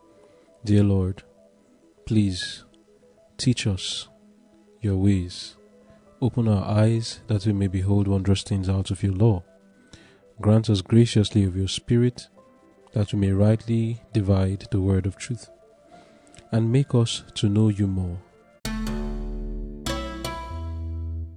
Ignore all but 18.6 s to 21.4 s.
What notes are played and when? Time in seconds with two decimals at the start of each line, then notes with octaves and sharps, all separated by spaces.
18.65 E1 A3
18.87 D2
19.86 B1 E4 C#5
20.25 E4
20.50 E2